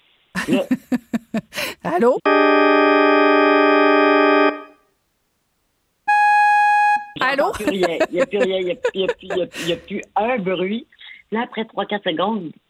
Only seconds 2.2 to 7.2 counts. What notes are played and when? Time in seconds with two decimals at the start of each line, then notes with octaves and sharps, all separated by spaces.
2.26 D4 G4 G#4 D#5
6.08 G#5